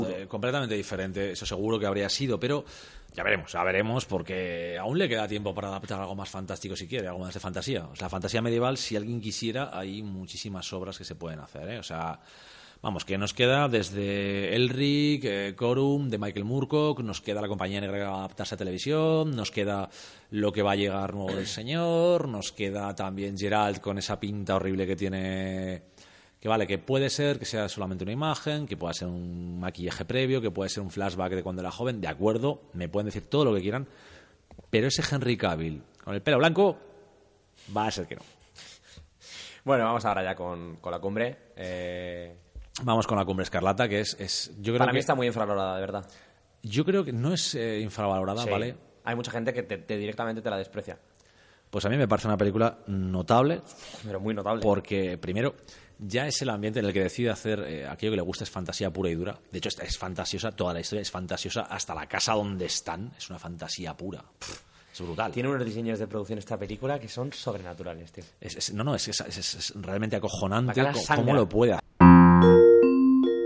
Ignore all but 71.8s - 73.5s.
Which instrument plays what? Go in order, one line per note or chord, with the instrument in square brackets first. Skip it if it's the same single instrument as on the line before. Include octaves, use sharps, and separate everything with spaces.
[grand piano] F2 [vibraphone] C4
[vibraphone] F4 A#4
C4
F4 A#4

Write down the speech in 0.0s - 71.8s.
seguro. eh, completamente diferente, eso seguro que habría sido, pero ya veremos, ya veremos, porque aún le queda tiempo para adaptar algo más fantástico si quiere, algo más de fantasía. O sea, fantasía medieval, si alguien quisiera, hay muchísimas obras que se pueden hacer, ¿eh? O sea, vamos, que nos queda desde Elric, eh, Corum, de Michael Moorcock, nos queda la compañía negra que va a adaptarse a televisión, nos queda lo que va a llegar nuevo del señor, nos queda también Gerald con esa pinta horrible que tiene que vale, que puede ser que sea solamente una imagen, que pueda ser un maquillaje previo, que puede ser un flashback de cuando era joven, de acuerdo, me pueden decir todo lo que quieran, pero ese Henry Cavill con el pelo blanco va a ser que no. Bueno, vamos ahora ya con, con la cumbre. Eh, Vamos con la cumbre escarlata, que es, es yo creo para que mí está muy infravalorada, de verdad. yo creo que no es eh, infravalorada, Sí. ¿vale? Hay mucha gente que te- te directamente te la desprecia. Pues a mí me parece una película notable, Pero muy notable. porque primero ya es el ambiente en el que decide hacer eh, aquello que le gusta es fantasía pura y dura de hecho es, es fantasiosa toda la historia es fantasiosa hasta la casa donde están es una fantasía pura Pff, es brutal Tiene unos diseños de producción esta película que son sobrenaturales, tío. Es- es- no no es, realmente acojonante La casa co- sangra. cómo lo puede La